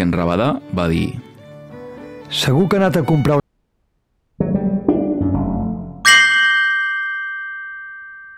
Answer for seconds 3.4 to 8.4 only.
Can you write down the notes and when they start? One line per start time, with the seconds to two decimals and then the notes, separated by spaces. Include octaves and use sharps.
4.40 F#3
4.55 G3
4.88 D4
5.20 F#2
5.34 F1
6.05 D6 G6 A#6 C7 F#7 G7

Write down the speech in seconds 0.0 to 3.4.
que en Rabadà va dir Segur que ha anat a comprar